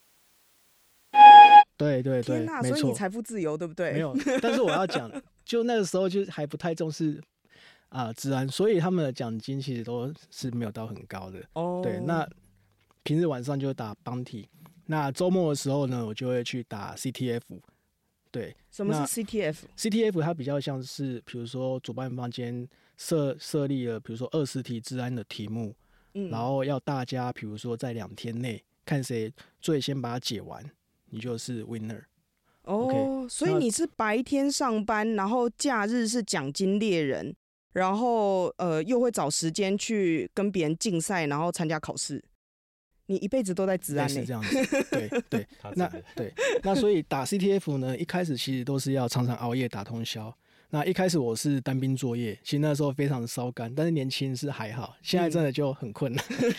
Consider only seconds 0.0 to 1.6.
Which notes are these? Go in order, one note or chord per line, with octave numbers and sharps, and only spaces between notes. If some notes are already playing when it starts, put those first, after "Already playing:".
G#5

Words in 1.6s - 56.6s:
对对对，天哪，所以你财富自由，对不对？没有，但是我要讲，就那个时候就还不太重视啊，治安，所以他们的奖金其实都是没有到很高的。哦，对，那 平日晚上就打 Bounty，那周末的时候呢，我就会去打 CTF。对，什么是 CTF？CTF 它比较像是，比如说主办方间设设立了，比如说二十题治安的题目，嗯，然后要大家，比如说在两天内看谁最先把它解完，你就是 winner。哦，okay, 所以你是白天上班，然后假日是奖金猎人，然后呃又会找时间去跟别人竞赛，然后参加考试。你一辈子都在治安内，是这样子，对 对。那对，那所以打 CTF 呢，一开始其实都是要常常熬夜打通宵。那一开始我是单兵作业，其实那时候非常烧干，但是年轻是还好，现在真的就很困难。